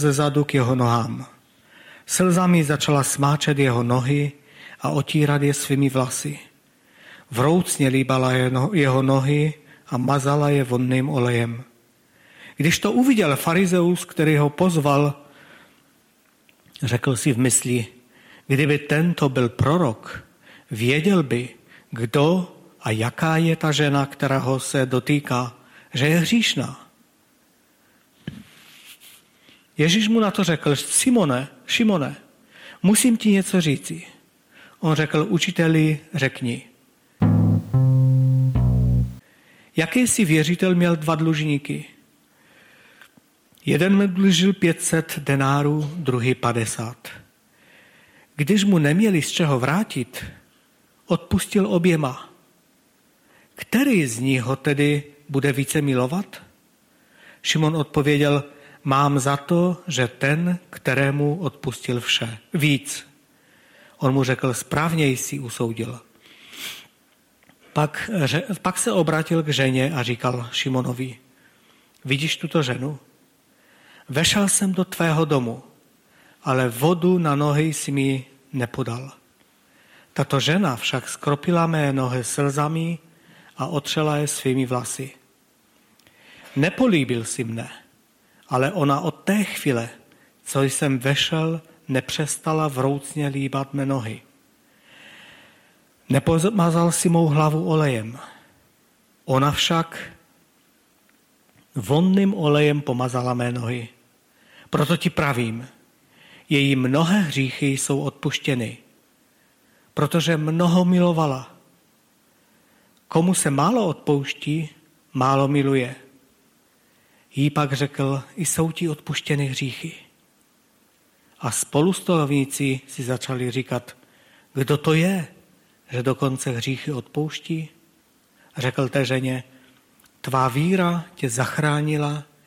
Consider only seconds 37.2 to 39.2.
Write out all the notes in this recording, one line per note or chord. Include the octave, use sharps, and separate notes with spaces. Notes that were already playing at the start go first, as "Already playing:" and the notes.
G#2 E3 B3
C3
B1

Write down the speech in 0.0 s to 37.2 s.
ze zadu k jeho nohám. Slzami začala smáčet jeho nohy a otírat je svými vlasy. Vroucně líbala jeho nohy a mazala je vonným olejem. Když to uviděl farizeus, který ho pozval, řekl si v mysli, kdyby tento byl prorok, věděl by, kdo a jaká je ta žena, která ho se dotýká, že je hříšná. Ježíš mu na to řekl, Simone, Šimone, musím ti něco říci. On řekl, učiteli, řekni.